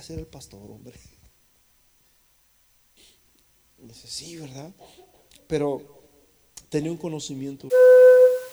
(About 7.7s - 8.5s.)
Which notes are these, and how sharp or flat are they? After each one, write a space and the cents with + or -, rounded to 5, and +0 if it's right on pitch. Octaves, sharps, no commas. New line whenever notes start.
B4 +40